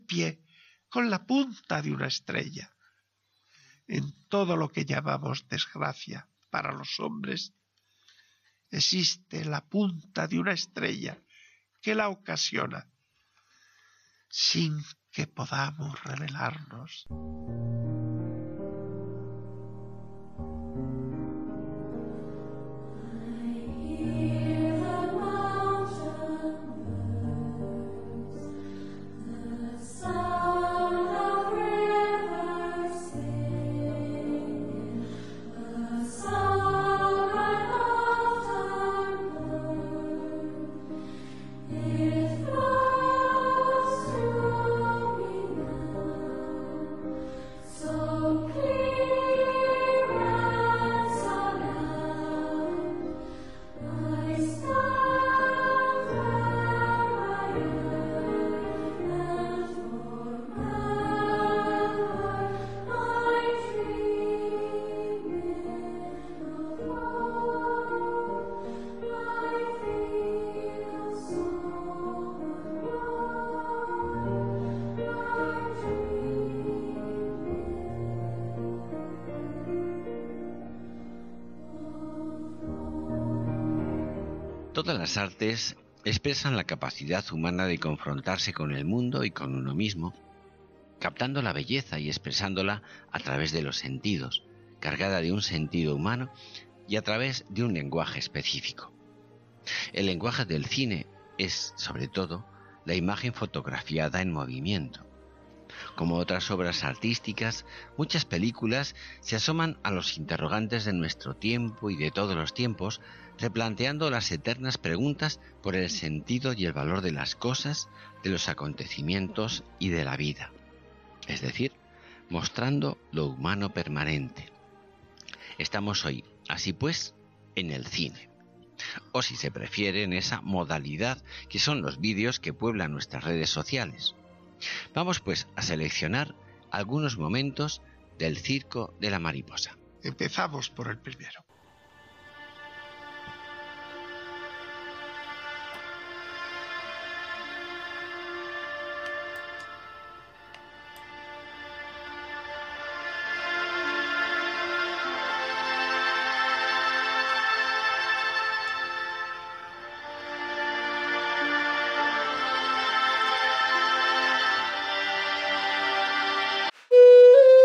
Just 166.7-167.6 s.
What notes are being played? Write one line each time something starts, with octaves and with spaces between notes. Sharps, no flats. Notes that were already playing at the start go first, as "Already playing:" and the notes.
B4
C#5
C5